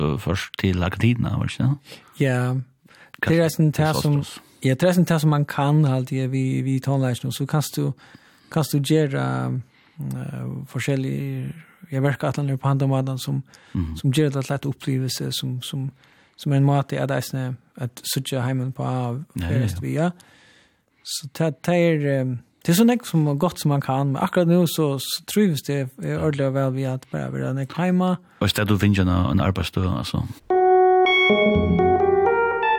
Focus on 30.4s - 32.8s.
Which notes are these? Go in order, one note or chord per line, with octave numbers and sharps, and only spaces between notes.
F#4
C#6
G#3
F2
F#4
G4
A#4
A5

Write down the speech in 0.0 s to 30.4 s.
först till akademierna, var det Ja, det är nästan det som, ja, det är nästan det som man kan alltid vi, vi tonlärsna. Så kan du, kan du göra uh, forskjellige jag verkar att han är på handen med som mm. som ger det lätt upplevelse som som som en mat är det snä att söka hemmen på av först via. Så ta ta er Det är så näck som gott som man kan, men akkurat nu så, så trivs det ordentligt väl vi att bara vara näck hemma. Och istället du vinner en arbetsdag alltså.